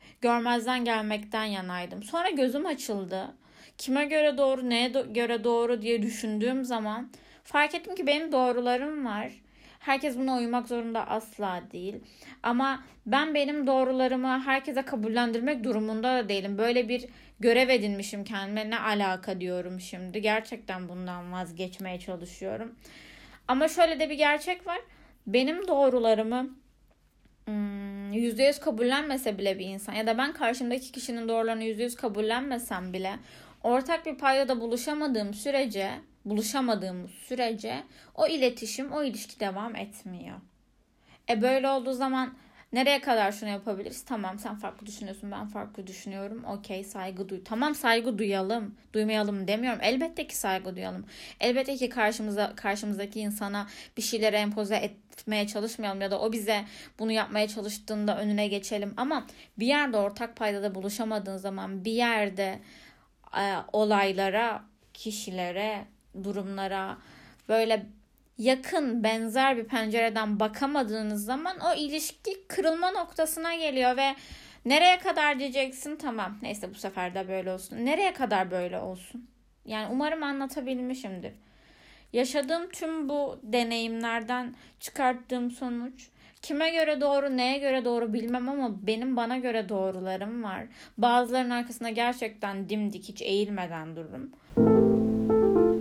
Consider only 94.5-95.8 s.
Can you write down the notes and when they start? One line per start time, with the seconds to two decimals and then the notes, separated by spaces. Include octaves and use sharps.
94.57 A2 E3 A3 C4 A#4
94.67 A4
94.75 G4 A#4
95.30 A4
95.42 G4
95.55 F4 A4